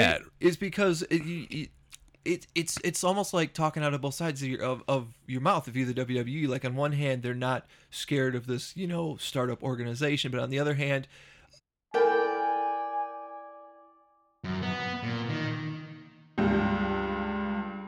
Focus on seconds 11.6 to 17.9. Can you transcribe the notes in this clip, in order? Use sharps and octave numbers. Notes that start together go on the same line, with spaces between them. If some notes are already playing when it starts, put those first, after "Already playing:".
E4 A4 A#4 D5 G5 G#5
F#2
B3
A#2
D#3
C#2 G2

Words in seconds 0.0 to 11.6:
yet. Is because it, you- it, it's it's almost like talking out of both sides of your of, of your mouth. If you're the WWE, like on one hand, they're not scared of this, you know, startup organization, but on the other hand,